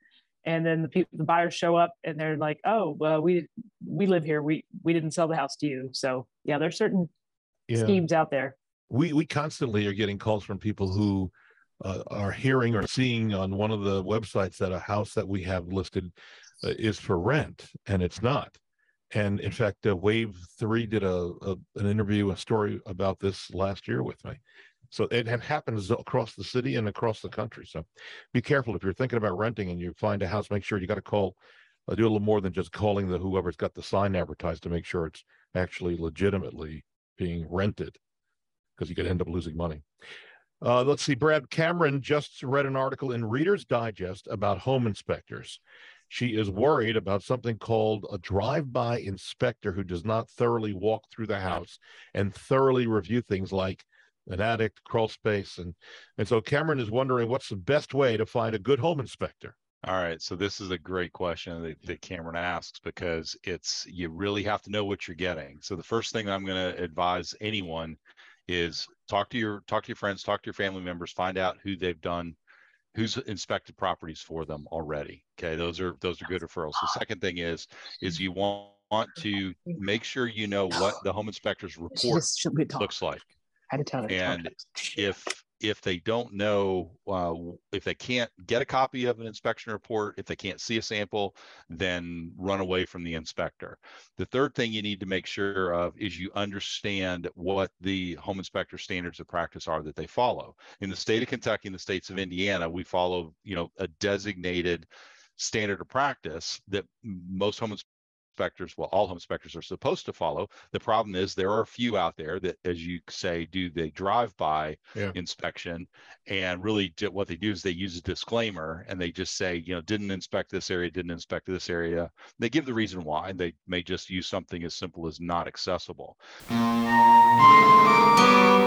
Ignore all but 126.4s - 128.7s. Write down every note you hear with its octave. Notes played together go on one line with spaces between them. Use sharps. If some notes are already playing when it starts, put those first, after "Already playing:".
A#2
A#5
D3 G#3 A3 C6
A#4 D6
F#3 G3 B3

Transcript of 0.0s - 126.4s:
and then the people the buyers show up and they're like oh well we we live here we we didn't sell the house to you so yeah there's certain yeah. schemes out there we we constantly are getting calls from people who uh, are hearing or seeing on one of the websites that a house that we have listed uh, is for rent, and it's not. And in fact, uh, Wave Three did a, a, an interview, a story about this last year with me. So it happens across the city and across the country. So be careful if you're thinking about renting and you find a house. Make sure you got to call, uh, do a little more than just calling the whoever's got the sign advertised to make sure it's actually legitimately being rented, because you could end up losing money. Uh, let's see. Brad Cameron just read an article in Reader's Digest about home inspectors. She is worried about something called a drive by inspector who does not thoroughly walk through the house and thoroughly review things like an attic, crawl space. And, and so Cameron is wondering what's the best way to find a good home inspector. All right, so this is a great question that, that, Cameron asks because it's you really have to know what you're getting. So the first thing I'm going to advise anyone is talk to your talk to your friends, talk to your family members, find out who they've done who's inspected properties for them already. Okay, those are those are good referrals. The second thing is is you want want to make sure you know what the home inspector's report looks like. And if if they don't know, uh, if they can't get a copy of an inspection report, if they can't see a sample, then run away from the inspector. The third thing you need to make sure of is you understand what the home inspector standards of practice are that they follow. In the state of Kentucky and the states of Indiana, we follow, you know, a designated standard of practice that most home inspectors, well, all home inspectors are supposed to follow. The problem is there are a few out there that, as you say, do the drive by yeah. inspection and really what they do is they use a disclaimer and they just say, you know, didn't inspect this area, didn't inspect this area. They give the reason why. They may just use something as simple as not accessible.